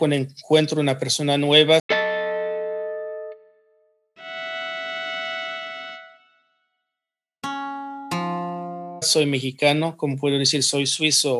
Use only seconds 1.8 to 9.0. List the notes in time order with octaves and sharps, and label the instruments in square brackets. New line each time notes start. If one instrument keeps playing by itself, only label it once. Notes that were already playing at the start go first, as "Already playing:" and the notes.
[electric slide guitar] A4 D#5 A5
[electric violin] E5 F#5
[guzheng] C#4
F3